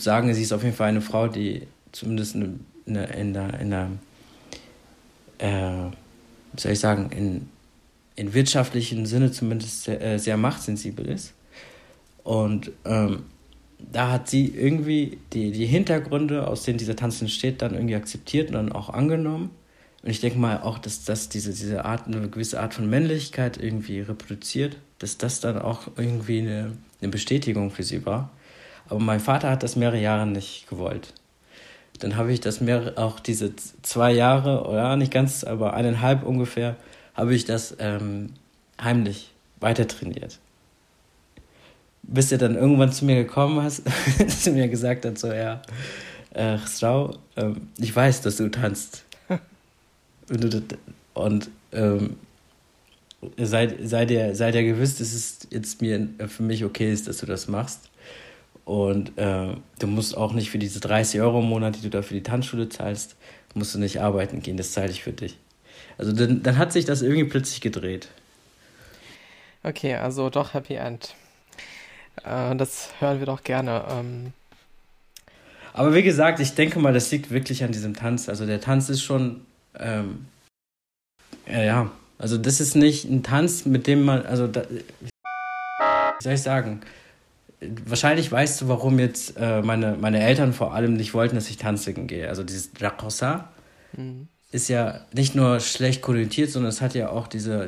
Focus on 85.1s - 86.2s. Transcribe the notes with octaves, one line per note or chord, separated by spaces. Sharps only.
F#5 D6
C#4 D#4 G#4 D#5 E5